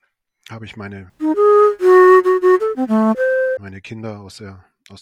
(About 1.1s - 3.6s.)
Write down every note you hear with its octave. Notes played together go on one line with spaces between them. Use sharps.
D#4
G#4
F#4
F#4
F#4
A4
C4
A3
C5